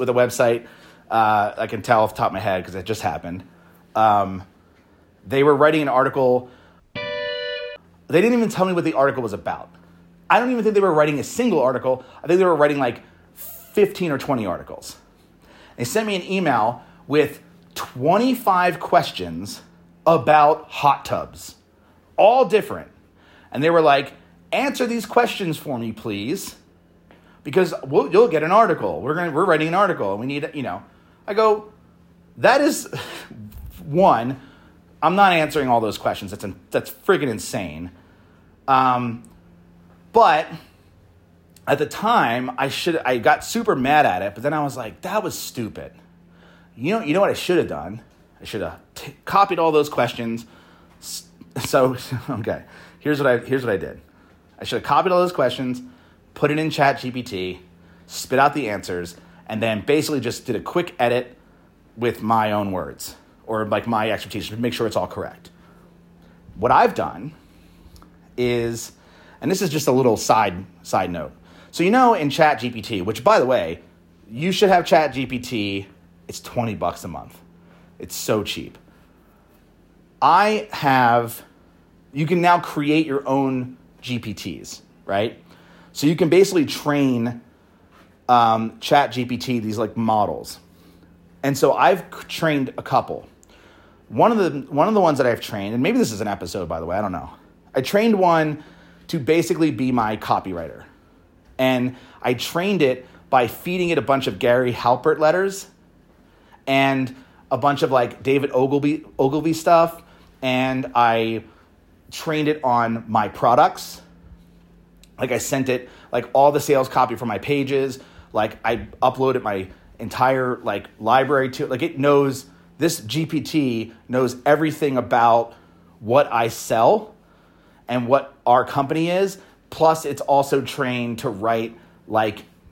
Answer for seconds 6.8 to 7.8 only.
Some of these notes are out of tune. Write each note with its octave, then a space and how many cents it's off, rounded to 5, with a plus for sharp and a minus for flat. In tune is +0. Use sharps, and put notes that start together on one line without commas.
B4 +0 D5 +0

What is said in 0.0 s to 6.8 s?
with a website. Uh, I can tell off the top of my head because it just happened. Um, they were writing an article.